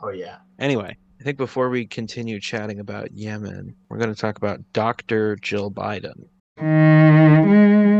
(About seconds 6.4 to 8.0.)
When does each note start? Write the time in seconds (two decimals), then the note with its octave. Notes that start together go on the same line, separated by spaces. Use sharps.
6.62 D#3
7.46 G#3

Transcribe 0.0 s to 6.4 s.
Oh yeah. Anyway, I think before we continue chatting about Yemen, we're going to talk about Dr. Jill Biden.